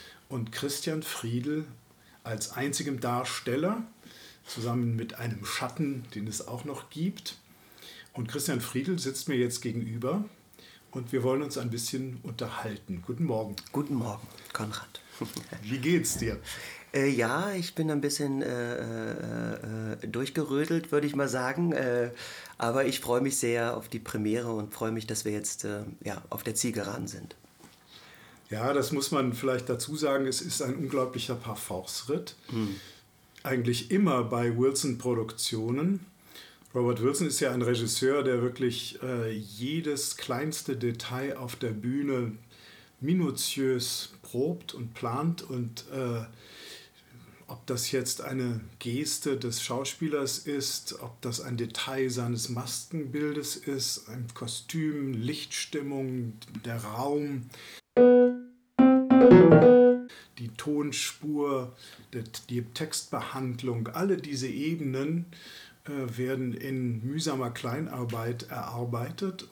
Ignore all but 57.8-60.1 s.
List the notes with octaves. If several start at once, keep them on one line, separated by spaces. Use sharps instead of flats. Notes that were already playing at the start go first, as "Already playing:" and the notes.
B3
C4
C4
B3
F#3
E3
D#3
B3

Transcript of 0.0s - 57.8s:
und Christian Friedel als einzigem Darsteller, zusammen mit einem Schatten, den es auch noch gibt. Und Christian Friedel sitzt mir jetzt gegenüber und wir wollen uns ein bisschen unterhalten. Guten Morgen. Guten Morgen, Konrad. Wie geht's dir? Äh, ja, ich bin ein bisschen äh, äh, äh durchgerödelt, würde ich mal sagen. Äh, aber ich freue mich sehr auf die Premiere und freue mich, dass wir jetzt äh, ja, auf der Zielgeraden sind. Ja, das muss man vielleicht dazu sagen. Es ist ein unglaublicher Parforce-Ritt. Hm. Eigentlich immer bei Wilson Produktionen. Robert Wilson ist ja ein Regisseur, der wirklich äh, jedes kleinste Detail auf der Bühne minutiös probt und plant und äh, ob das jetzt eine Geste des Schauspielers ist, ob das ein Detail seines Maskenbildes ist, ein Kostüm, Lichtstimmung, der Raum,